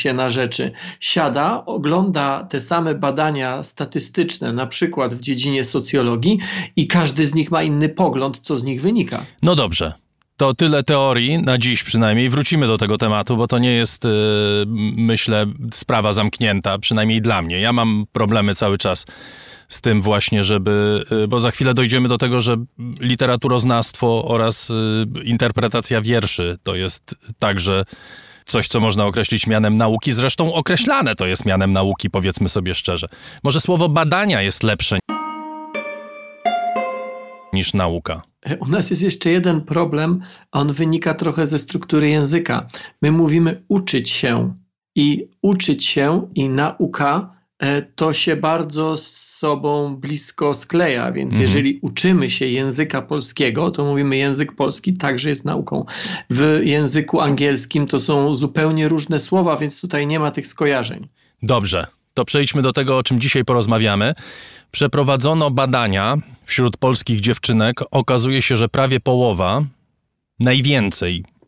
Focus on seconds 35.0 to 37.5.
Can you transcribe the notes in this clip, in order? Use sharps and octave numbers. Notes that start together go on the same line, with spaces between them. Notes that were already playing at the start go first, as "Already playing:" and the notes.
D#4
D5
F5
C5